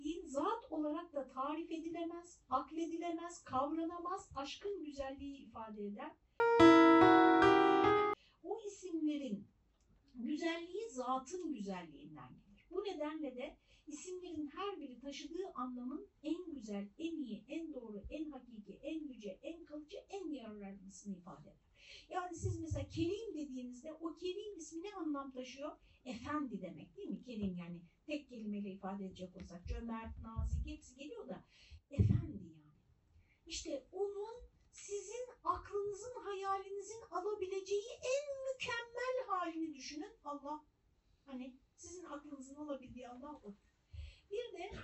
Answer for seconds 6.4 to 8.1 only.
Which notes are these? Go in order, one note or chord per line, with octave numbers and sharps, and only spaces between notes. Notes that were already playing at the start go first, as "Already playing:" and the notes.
Already playing: A#4
E4
F#4
G4
G#4